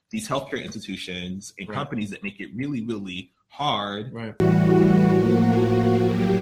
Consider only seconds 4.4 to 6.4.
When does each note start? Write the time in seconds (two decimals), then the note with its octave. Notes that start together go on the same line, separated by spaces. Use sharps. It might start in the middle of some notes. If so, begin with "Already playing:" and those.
Already playing: A2 E3 G3 F#4
4.68 F#4
5.14 A2 F3 A#3 F#4
5.60 F#4
6.06 A2 F#3 A#3 G4